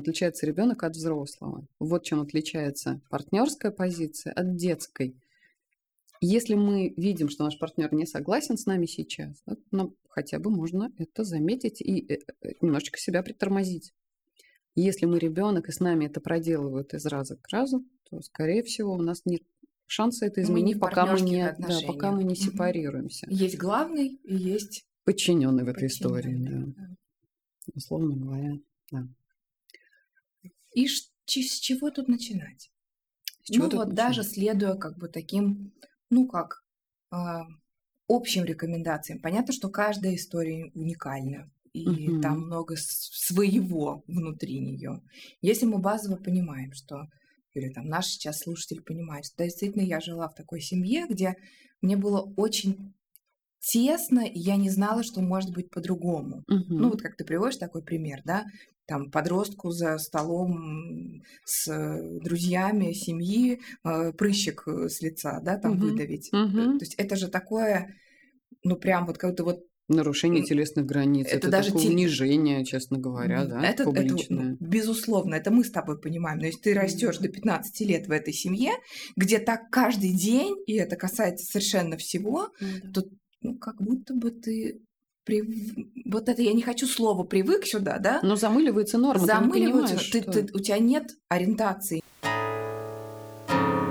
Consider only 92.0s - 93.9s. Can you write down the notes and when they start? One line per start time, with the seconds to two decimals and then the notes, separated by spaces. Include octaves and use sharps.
92.23 A2 D4 G#4 A#5 B5
93.48 F2 G#2 C#3 D#4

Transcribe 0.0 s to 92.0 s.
отличается ребенок от взрослого, вот чем отличается партнерская позиция от детской. Если мы видим, что наш партнер не согласен с нами сейчас, да, нам хотя бы можно это заметить и э, э, немножечко себя притормозить. Если мы ребенок и с нами это проделывают из раза к разу, то, скорее всего, у нас нет шанса это изменить, мы пока, мы не, да, пока мы не сепарируемся. Есть главный и есть подчиненный в этой истории. Да. Да. Условно говоря, да. И с чего тут начинать? С чего ну вот начинать? даже следуя как бы таким, ну как, э, общим рекомендациям. Понятно, что каждая история уникальна и угу. там много своего внутри нее. Если мы базово понимаем, что или там наш сейчас слушатель понимает, что действительно я жила в такой семье, где мне было очень тесно, и я не знала, что может быть по-другому. Угу. Ну, вот как ты приводишь такой пример, да, там подростку за столом с друзьями семьи э, прыщик с лица, да, там угу. выдавить. Угу. То есть это же такое, ну, прям вот как-то вот Нарушение телесных границ. Это, это даже такое те... унижение, честно говоря, да, это, публичное. Это, ну, безусловно, это мы с тобой понимаем. Но если ты растешь до 15 лет в этой семье, где так каждый день, и это касается совершенно всего, mm-hmm. то ну, как будто бы ты прив... вот это я не хочу слово привык сюда, да? Но замыливается норма. Замыливается. Ты, ты, ты, у тебя нет ориентации